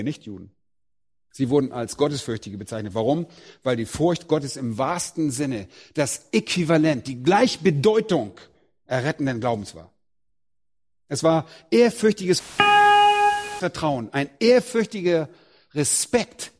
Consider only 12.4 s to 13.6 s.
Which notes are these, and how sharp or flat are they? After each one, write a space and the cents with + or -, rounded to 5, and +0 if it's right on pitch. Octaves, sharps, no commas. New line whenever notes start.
G#4 -10